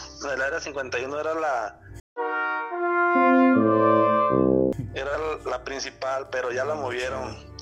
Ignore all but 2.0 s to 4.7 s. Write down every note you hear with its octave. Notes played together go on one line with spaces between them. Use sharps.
D#4 F#4 A#4
F4
C4
A2 C5 D5
C2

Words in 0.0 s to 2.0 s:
el área 51 era la,